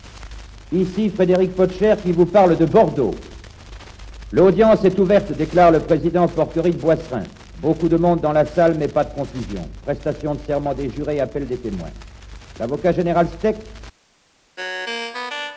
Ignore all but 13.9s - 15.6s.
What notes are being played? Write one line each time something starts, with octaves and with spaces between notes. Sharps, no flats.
F#3
A#3
B3
D4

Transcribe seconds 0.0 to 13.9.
Ici Frédéric Potcher qui vous parle de Bordeaux. L'audience est ouverte, déclare le président Porquerie de Boisserin. Beaucoup de monde dans la salle, mais pas de confusion. Prestation de serment des jurés, appel des témoins. L'avocat général Steck